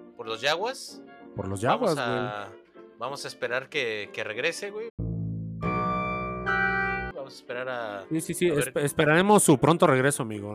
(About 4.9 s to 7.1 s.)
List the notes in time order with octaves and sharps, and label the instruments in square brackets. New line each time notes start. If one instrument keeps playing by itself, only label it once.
[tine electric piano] A1
[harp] B1 F#3 D7 [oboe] D6
[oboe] G4 [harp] E6 F#6 G6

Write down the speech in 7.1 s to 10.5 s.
Vamos a esperar a. Sí, sí, sí. esperaremos su pronto regreso, amigo.